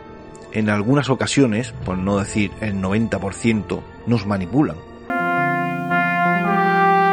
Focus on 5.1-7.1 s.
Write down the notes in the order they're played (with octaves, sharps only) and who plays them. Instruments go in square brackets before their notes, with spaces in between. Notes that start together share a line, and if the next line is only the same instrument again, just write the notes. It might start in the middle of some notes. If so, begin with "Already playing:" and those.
Already playing: [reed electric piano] B3 C4 [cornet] F4
[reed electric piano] F3
D3
[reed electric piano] F3 [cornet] F4
[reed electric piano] F3
G3
[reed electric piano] G#3 [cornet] G4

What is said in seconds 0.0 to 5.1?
en algunas ocasiones, por no decir el 90%, nos manipulan,